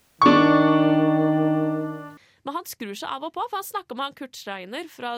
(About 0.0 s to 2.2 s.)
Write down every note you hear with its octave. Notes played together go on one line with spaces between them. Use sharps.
D#3 D4 C#6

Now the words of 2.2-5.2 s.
Men han skrur seg av og på, for han snakka med han Kurt Schreiner fra